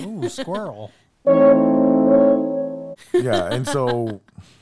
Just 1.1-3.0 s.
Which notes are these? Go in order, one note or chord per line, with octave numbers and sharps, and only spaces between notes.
E3 A3 C4 D#4 C#5
C#5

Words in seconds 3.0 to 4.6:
yeah, and so